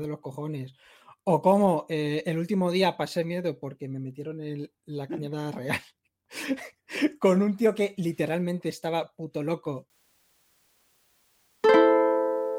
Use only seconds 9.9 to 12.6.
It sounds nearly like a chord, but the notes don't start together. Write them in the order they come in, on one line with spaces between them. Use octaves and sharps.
A4 C5 E4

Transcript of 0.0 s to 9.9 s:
de los cojones, o cómo el último día pasé miedo porque me metieron en la cañada real con un tío que literalmente estaba puto loco